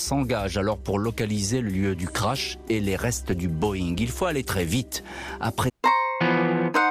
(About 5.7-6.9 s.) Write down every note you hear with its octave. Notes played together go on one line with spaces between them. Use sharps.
C5 A#5 C#6
E3 F3 B3
D#4 C5 F#5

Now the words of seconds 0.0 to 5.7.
s'engage alors pour localiser le lieu du crash et les restes du Boeing. Il faut aller très vite. Après